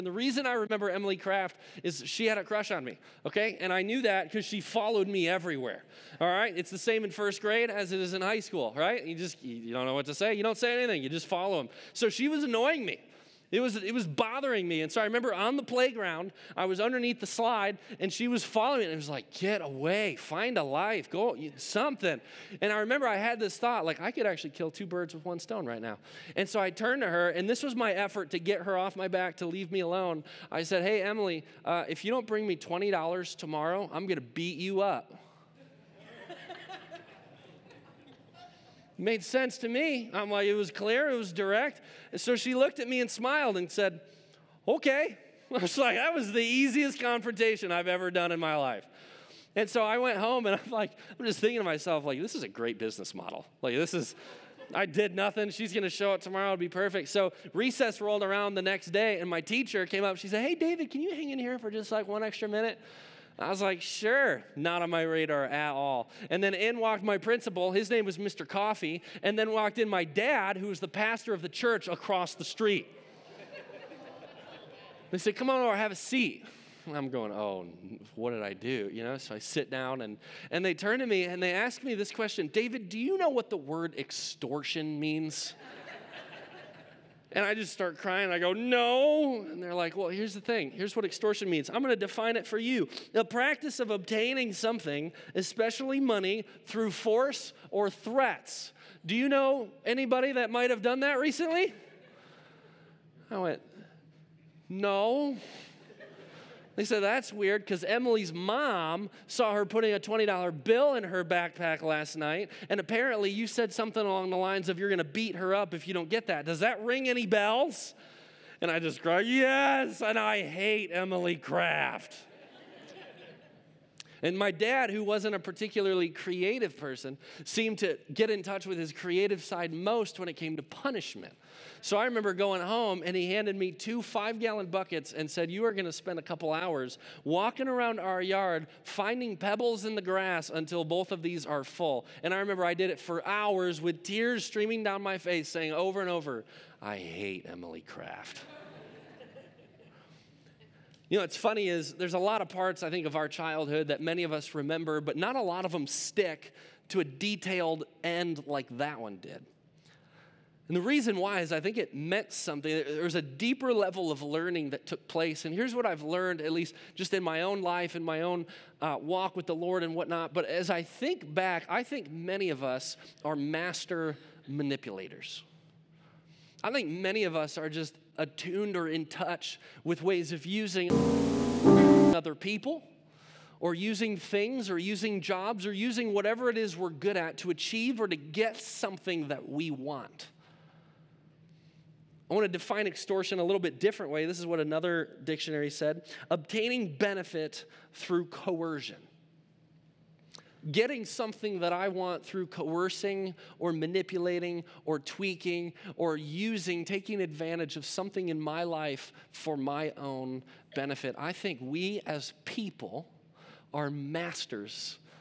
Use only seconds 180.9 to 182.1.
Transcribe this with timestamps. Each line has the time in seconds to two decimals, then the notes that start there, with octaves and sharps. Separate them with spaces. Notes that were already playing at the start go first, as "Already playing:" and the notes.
Already playing: E2 C#3 G3 A#3
181.64 C#3 E3 G3 D4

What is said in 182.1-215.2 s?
other people or using things or using jobs or using whatever it is we're good at to achieve or to get something that we want. I want to define extortion a little bit different way. This is what another dictionary said obtaining benefit through coercion getting something that I want through coercing or manipulating or tweaking or using, taking advantage of something in my life for my own benefit. I think we as people are masters